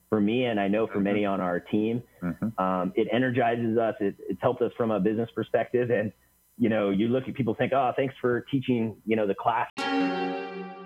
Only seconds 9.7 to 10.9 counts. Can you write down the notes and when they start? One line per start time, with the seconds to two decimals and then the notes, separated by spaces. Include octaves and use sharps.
9.78 C#4 G4 A#4
10.00 F#3